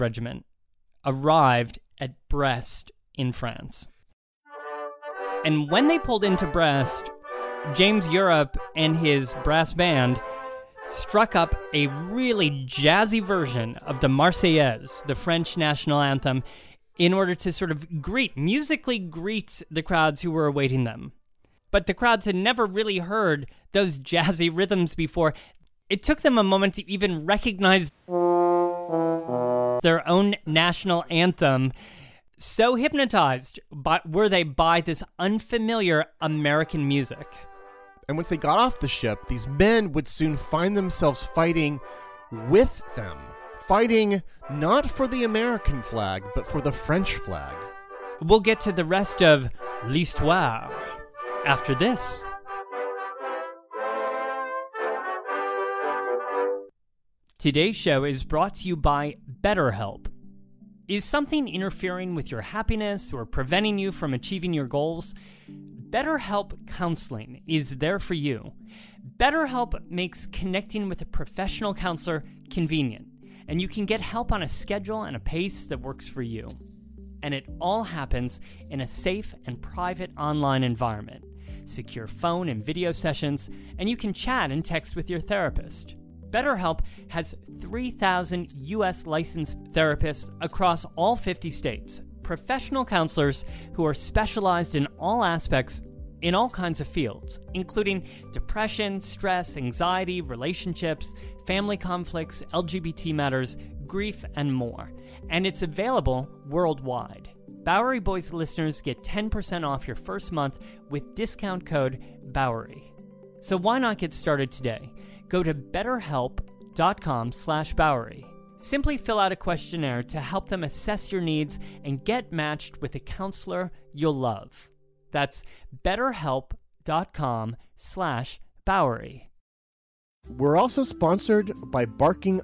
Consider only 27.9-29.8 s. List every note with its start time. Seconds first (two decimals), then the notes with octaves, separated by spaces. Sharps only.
28.10 F3
28.89 E3
29.29 B2